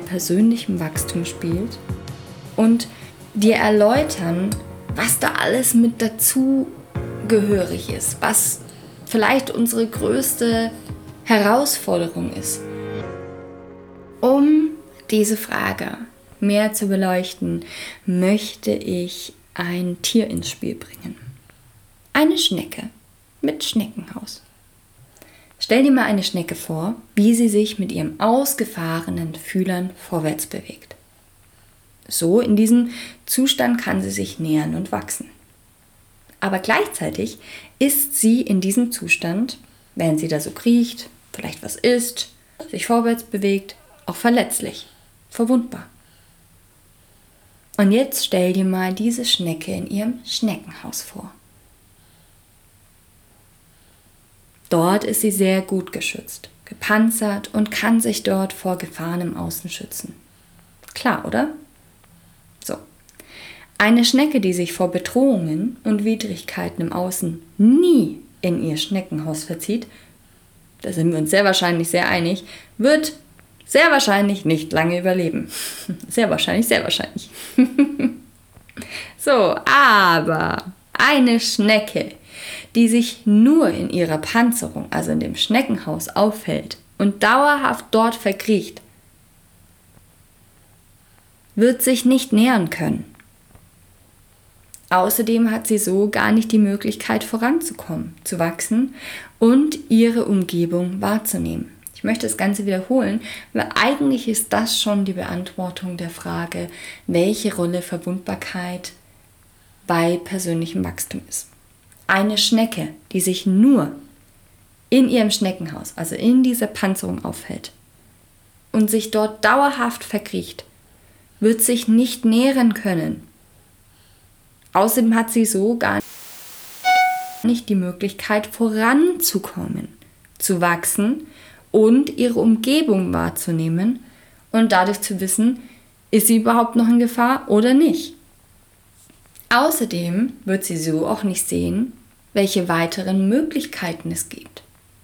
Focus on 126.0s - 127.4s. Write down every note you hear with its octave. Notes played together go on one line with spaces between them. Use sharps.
F#5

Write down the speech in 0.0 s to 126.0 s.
persönlichem Wachstum spielt und dir erläutern, was da alles mit dazu gehörig ist, was vielleicht unsere größte Herausforderung ist. Um diese Frage mehr zu beleuchten, möchte ich ein Tier ins Spiel bringen. Eine Schnecke mit Schneckenhaus. Stell dir mal eine Schnecke vor, wie sie sich mit ihrem ausgefahrenen Fühlern vorwärts bewegt. So in diesem Zustand kann sie sich nähern und wachsen. Aber gleichzeitig ist sie in diesem Zustand, während sie da so kriecht, vielleicht was isst, sich vorwärts bewegt, auch verletzlich, verwundbar. Und jetzt stell dir mal diese Schnecke in ihrem Schneckenhaus vor. Dort ist sie sehr gut geschützt, gepanzert und kann sich dort vor Gefahren im Außen schützen. Klar, oder? So. Eine Schnecke, die sich vor Bedrohungen und Widrigkeiten im Außen nie in ihr Schneckenhaus verzieht, da sind wir uns sehr wahrscheinlich sehr einig, wird sehr wahrscheinlich nicht lange überleben. Sehr wahrscheinlich, sehr wahrscheinlich. so, aber eine Schnecke, die sich nur in ihrer Panzerung, also in dem Schneckenhaus, aufhält und dauerhaft dort verkriecht, wird sich nicht nähern können. Außerdem hat sie so gar nicht die Möglichkeit voranzukommen, zu wachsen und ihre Umgebung wahrzunehmen. Ich möchte das Ganze wiederholen, weil eigentlich ist das schon die Beantwortung der Frage, welche Rolle Verwundbarkeit bei persönlichem Wachstum ist eine Schnecke, die sich nur in ihrem Schneckenhaus, also in dieser Panzerung aufhält und sich dort dauerhaft verkriecht, wird sich nicht nähren können. Außerdem hat sie so gar